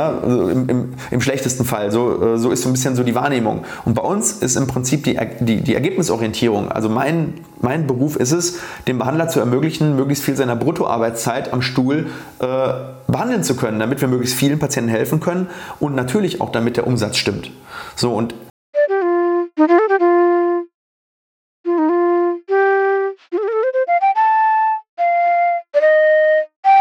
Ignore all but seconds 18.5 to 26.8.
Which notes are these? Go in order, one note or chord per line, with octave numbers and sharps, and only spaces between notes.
D5
G4
F4
D#4
F4
A4
G4
F4
F4
D#4
F4
G4
F4
A4
G4
A#4
A4
C5
C5
F5
G5
A5
F5
D5
D#5
G5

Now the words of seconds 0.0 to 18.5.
also im, im, im schlechtesten Fall. So, äh, so ist so ein bisschen so die Wahrnehmung. Und bei uns ist im Prinzip die, die, die Ergebnisorientierung, also mein, mein Beruf ist es, dem Behandler zu ermöglichen, möglichst viel seiner Bruttoarbeitszeit am Stuhl äh, behandeln zu können, damit wir möglichst vielen Patienten helfen können und natürlich auch damit der Umsatz stimmt. So, und